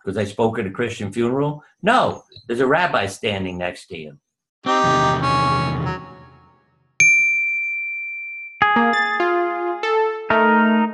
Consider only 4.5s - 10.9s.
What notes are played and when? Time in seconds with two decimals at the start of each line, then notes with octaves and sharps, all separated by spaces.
4.66 C4 D#4 G4
4.84 E2 C3 D#3
5.22 C#4
5.85 F#3
7.00 D7
8.62 G#4
8.76 A#3
8.93 A6
9.20 F4
9.83 A4
10.30 A3 D#4 A#4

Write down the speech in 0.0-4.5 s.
Because I spoke at a Christian funeral? No, there's a rabbi standing next to you.